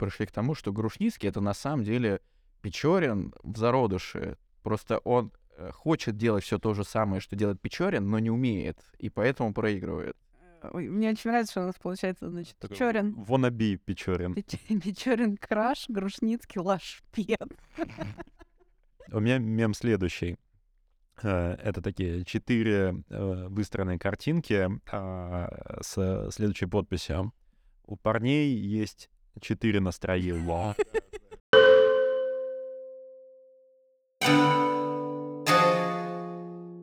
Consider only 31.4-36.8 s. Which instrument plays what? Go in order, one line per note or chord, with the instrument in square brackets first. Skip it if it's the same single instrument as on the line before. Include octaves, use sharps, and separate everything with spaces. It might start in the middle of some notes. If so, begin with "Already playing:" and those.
[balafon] A4 [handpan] C5
[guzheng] D3 B3 F#5 G5
F3 F#4 G#4 D#5 A5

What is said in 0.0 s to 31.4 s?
пришли к тому, что Грушницкий— это на самом деле Печорин в зародыше. Просто он э, хочет делать все то же самое, что делает Печорин, но не умеет, и поэтому проигрывает. Ой, мне очень нравится, что у нас получается, значит, Такой Печорин. Wannabe Печорин. Печ- Печорин краш, Грушницкий лашпед. У меня мем следующий. Э, Это такие четыре э, выстроенные картинки а, с следующей подписью. У парней есть четыре настроения.